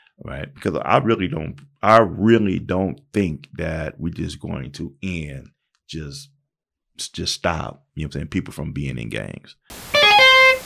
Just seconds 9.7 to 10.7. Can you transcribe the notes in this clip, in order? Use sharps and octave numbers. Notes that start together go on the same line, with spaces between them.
D5
G#4
G#5
C5